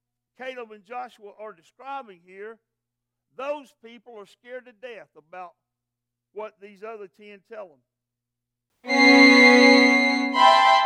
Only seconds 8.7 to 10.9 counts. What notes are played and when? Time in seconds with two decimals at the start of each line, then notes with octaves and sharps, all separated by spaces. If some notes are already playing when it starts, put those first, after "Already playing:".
8.89 B3 C#4 B6 C7
10.36 E5 G5 A5 B5 C6